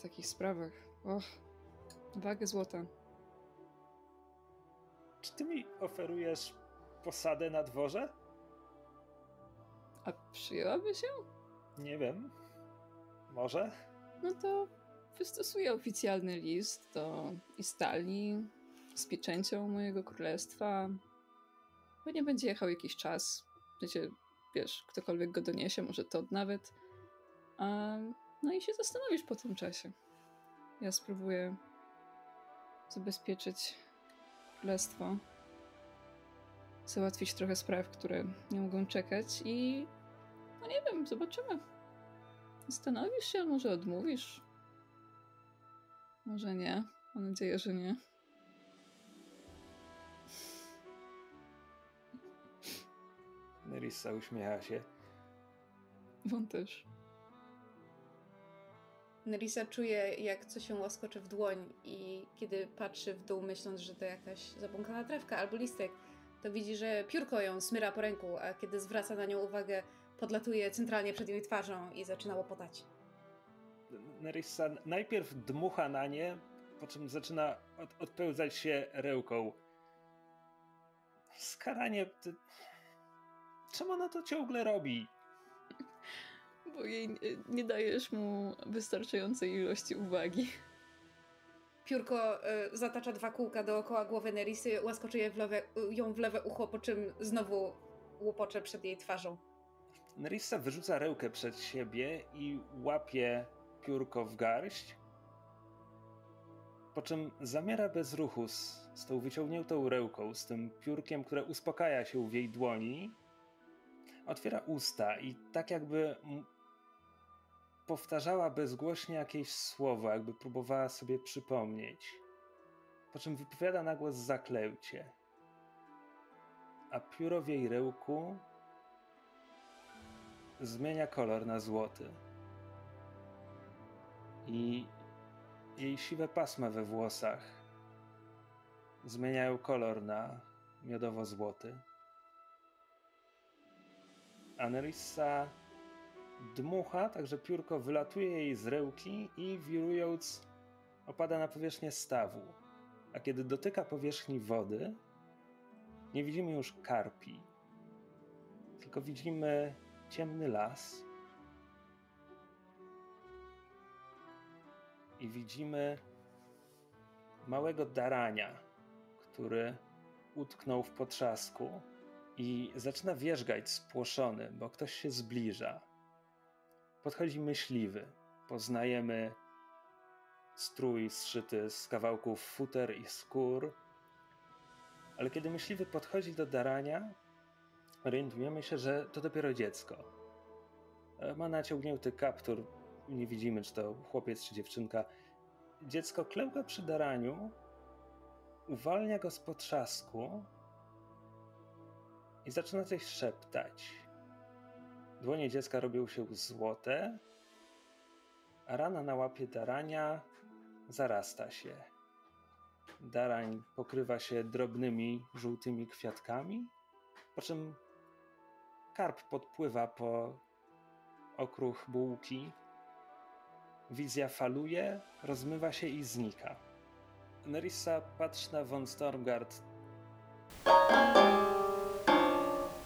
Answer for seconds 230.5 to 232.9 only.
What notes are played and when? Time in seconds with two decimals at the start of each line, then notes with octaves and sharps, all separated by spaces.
230.66 C#5 D#5 F5 A#5
230.89 A#3 C4 C#4
231.15 G3 G#3 G4 D5
232.07 D#3 F3 C#4 D4